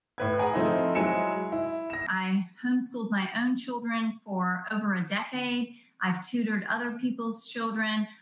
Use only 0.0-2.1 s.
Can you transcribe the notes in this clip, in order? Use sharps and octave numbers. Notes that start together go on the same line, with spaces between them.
A2 B4 G#6
G#4 F#5 G#5 A#5
F3 A3 C4 D#4 E4
F#3 G#3 E4 G#5 C#7 E7
E4
A#6 E7